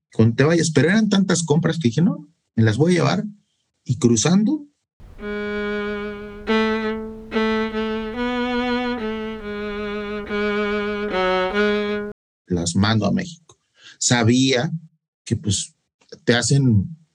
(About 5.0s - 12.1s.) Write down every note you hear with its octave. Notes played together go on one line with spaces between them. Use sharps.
G#3
A3
A3
A3
B3
A3
G#3
G#3
F#3
G#3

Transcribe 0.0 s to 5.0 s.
cuando te vayas, pero eran tantas compras que dije, no, me las voy a llevar y cruzando